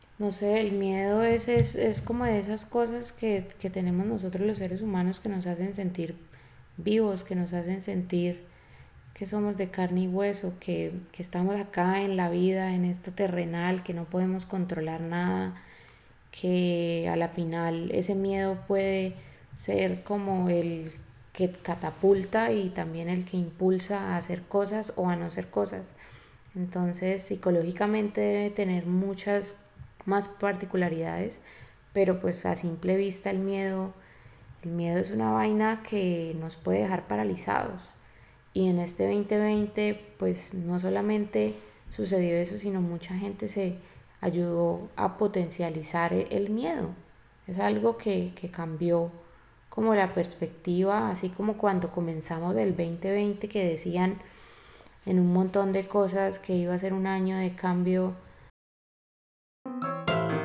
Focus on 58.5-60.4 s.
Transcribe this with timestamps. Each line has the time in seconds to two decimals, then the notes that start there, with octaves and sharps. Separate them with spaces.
59.66 B3 C4
59.82 E3 C4 C#5 E6
60.08 A1 E3 E4 C5 E5 F5
60.29 C3 D#3